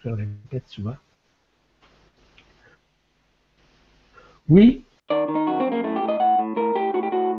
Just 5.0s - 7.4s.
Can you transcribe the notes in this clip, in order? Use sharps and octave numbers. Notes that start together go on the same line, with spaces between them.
D#3 D5
D#3
D#4
F#2 F#4
C4
F#2
A#3
A2 A3
G4
A2
D#5
A2 F#5
A2
A2 A#4
A2 G4
A2 F#4
G4
A2 F#4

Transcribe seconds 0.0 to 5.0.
je le répète souvent. Oui,